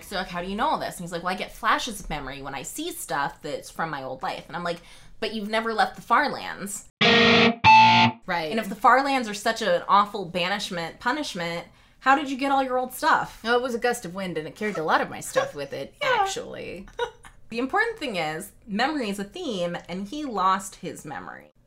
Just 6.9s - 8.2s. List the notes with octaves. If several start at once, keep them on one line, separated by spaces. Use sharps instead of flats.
G#3 A#3
A#2 A5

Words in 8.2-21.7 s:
Right. And if the far lands are such an awful banishment punishment, how did you get all your old stuff? No, it was a gust of wind and it carried a lot of my stuff with it, actually. The important thing is, memory is a theme, and he lost his memory.